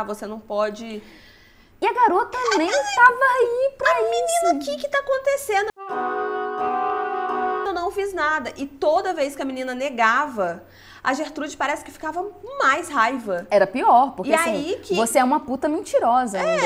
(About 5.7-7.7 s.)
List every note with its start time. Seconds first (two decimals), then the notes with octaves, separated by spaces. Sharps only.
5.78 G4
5.88 G#3 B3 D#4 F#4
6.58 G#3 B3 D#4 G4
6.93 F#4
7.04 G4
7.14 F#4
7.28 G#3 B3 D#4 F#4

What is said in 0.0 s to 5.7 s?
você não pode. E a garota nem tava aí pra a isso. menina, o que que tá acontecendo?